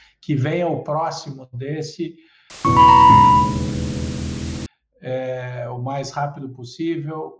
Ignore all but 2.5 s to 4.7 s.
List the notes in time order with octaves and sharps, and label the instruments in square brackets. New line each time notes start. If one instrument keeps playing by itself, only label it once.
[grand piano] F#1 E2 B2 [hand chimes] C#6
[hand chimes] B5
A#5
B5
[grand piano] E1 D#2 C#3